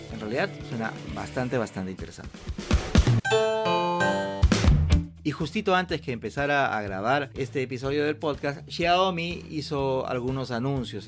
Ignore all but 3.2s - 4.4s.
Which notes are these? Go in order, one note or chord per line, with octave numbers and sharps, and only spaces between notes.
G5
A3 A5
F3
G2 G5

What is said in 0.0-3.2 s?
En realidad suena bastante, bastante interesante.